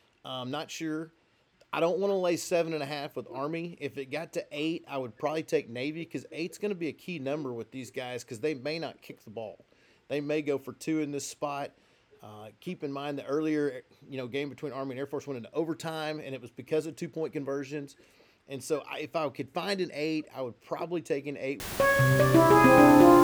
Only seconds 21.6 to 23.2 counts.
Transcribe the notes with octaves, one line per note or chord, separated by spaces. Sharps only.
C#5
C3
D5
E4
G#4
C4
D4
F4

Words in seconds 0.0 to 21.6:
I'm not sure. I don't want to lay seven and a half with Army. If it got to eight, I would probably take Navy because eight's going to be a key number with these guys because they may not kick the ball. They may go for two in this spot. Uh, keep in mind the earlier, you know, game between Army and Air Force went into overtime, and it was because of two point conversions. And so, I, if I could find an eight, I would probably take an eight